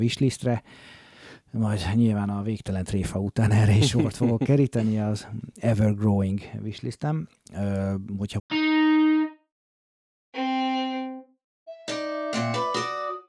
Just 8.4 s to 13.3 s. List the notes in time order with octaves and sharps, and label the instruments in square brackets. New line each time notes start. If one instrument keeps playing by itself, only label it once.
[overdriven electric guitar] D#4
[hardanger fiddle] C4
[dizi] E5
[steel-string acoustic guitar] D#4 D5
A#2 C4 F#5
B4 D5
[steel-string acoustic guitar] F#4 D5 [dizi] D#6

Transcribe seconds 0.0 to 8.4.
wishlistre, majd nyilván a végtelen tréfa után erre is sort fogok keríteni az Ever Growing wishlistem. Ö, hogyha